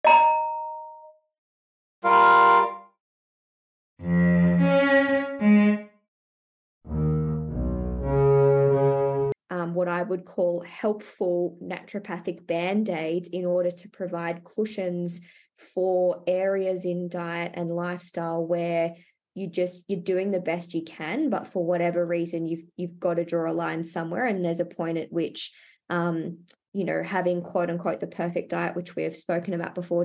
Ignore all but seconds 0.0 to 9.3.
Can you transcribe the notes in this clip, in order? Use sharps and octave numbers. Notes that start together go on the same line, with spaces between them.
D#5 A#5
G3 F4 A#4 F5
F2
C#4
G#3
D#2
B1
C#3
C#3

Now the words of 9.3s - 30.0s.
um, what I would call helpful naturopathic band-aids in order to provide cushions for areas in diet and lifestyle where you just you're doing the best you can but for whatever reason you've you've got to draw a line somewhere and there's a point at which um you know having quote unquote the perfect diet which we have spoken about before